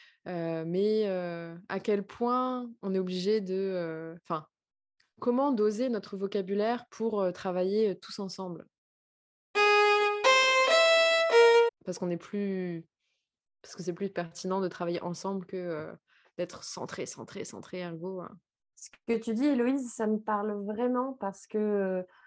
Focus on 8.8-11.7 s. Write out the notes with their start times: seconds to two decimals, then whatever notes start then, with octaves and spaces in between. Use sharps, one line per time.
9.55 G#4
10.24 C5
10.69 E5
11.31 A#4